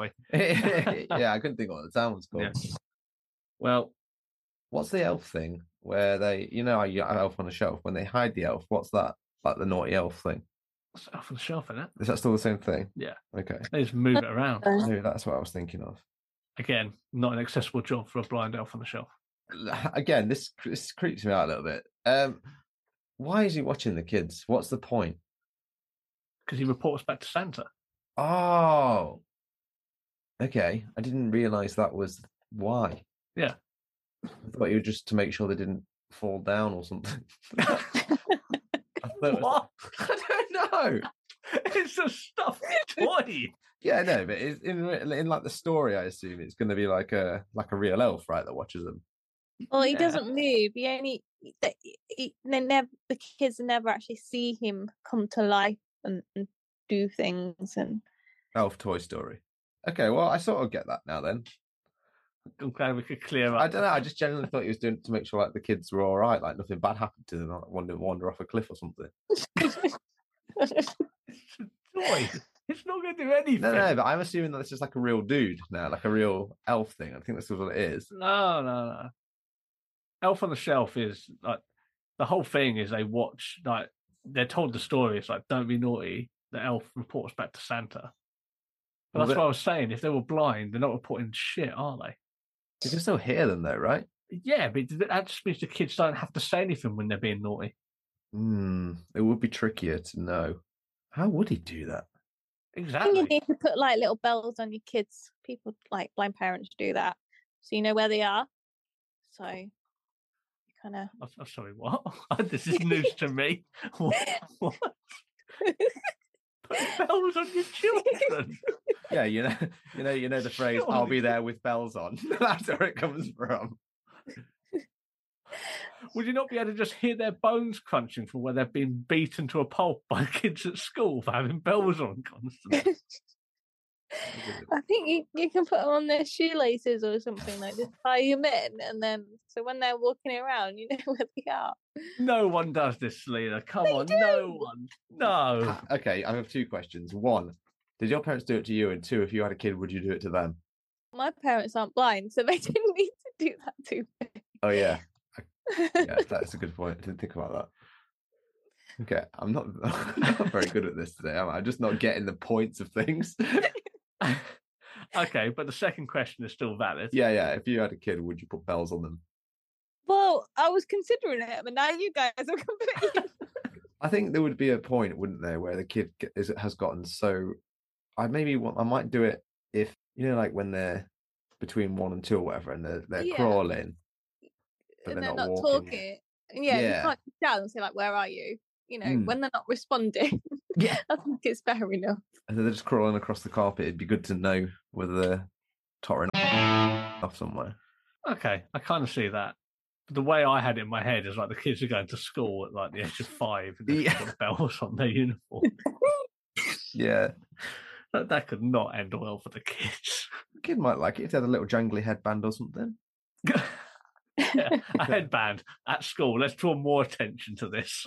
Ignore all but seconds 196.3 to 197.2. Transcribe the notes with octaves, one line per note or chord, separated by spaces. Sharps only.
G3
C#4
A2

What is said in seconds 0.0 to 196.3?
we? yeah, I couldn't think what the town was called. Yeah. Well, What's the elf thing where they, you know, how you got an elf on a shelf? When they hide the elf, what's that? Like the naughty elf thing. It's off on the shelf, isn't it? Is that still the same thing? Yeah. Okay. They just move it around. Maybe that's what I was thinking of. Again, not an accessible job for a blind elf on the shelf. Again, this this creeps me out a little bit. Um, why is he watching the kids? What's the point? Because he reports back to Santa. Oh, okay. I didn't realize that was why. Yeah. I thought you were just to make sure they didn't fall down or something. I was- What? I don't know. it's a stuffed toy. Yeah, no, but it's in in like the story, I assume it's going to be like a like a real elf, right? That watches them. Well, he Yeah. doesn't move. He only they, he, they never the kids never actually see him come to life and, and do things. And Elf Toy Story. Okay, well, I sort of get that now. Then I'm glad we could clear up. I don't know. I just genuinely thought he was doing it to make sure like the kids were all right, like nothing bad happened to them, like wander wander off a cliff or something. It's a toy. It's not going to do anything. No, no, but I'm assuming that it's just like a real dude now, like a real elf thing. I think that's what it is. No, no, no. Elf on the Shelf is like the whole thing is they watch like they're told the story. It's like don't be naughty. The elf reports back to Santa. But Well, that's the- what I was saying. If they were blind, they're not reporting shit, are they? You can still hear them though, right? Yeah, but that just means the kids don't have to say anything when they're being naughty. Hmm. It would be trickier to know. How would he do that? I think you need to put like little bells on your kids. People like blind parents do that, so you know where they are. So you kind of I'm, I'm sorry, what? this is news to me. What? what? Put bells on your children. Yeah, you know, you know, you know the phrase "I'll be there with bells on." That's where it comes from. Would you not be able to just hear their bones crunching from where they've been beaten to a pulp by kids at school for having bells on constantly? I think you, you can put them on their shoelaces or something like just tie them in, and then so when they're walking around, you know where they are. no one does this, Selena. Come They on, do. no one. No. Ah, Okay, I have two questions. One, did your parents do it to you? And two, if you had a kid, would you do it to them? My parents aren't blind, so they didn't need to do that to me. Oh yeah, yeah, that's a good point. I didn't think about that. Okay, I'm not, I'm not very good at this today. Am I? I'm just not getting the points of things. okay, but the second question is still valid. yeah, yeah. If you had a kid, would you put bells on them? well, I was considering it, but now you guys are completely. I think there would be a point, wouldn't there, where the kid ge- is, has gotten so. I maybe want, I might do it if you know, like when they're between one and two or whatever, and they're they're Yeah. crawling, but and they're, they're not, not talking. Yeah, Yeah. you can't shout and say like, "Where are you?" You know, Mm. when they're not responding. Yeah. I think it's fair enough. And they're just crawling across the carpet. It'd be good to know whether they're tottering